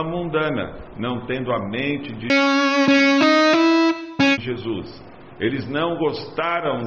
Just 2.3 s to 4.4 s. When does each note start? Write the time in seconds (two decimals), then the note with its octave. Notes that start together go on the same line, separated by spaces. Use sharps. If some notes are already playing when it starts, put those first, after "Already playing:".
Already playing: C#4
2.88 C#4
3.21 D#4
3.53 E4
4.20 C#4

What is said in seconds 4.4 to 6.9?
Jesus. Eles não gostaram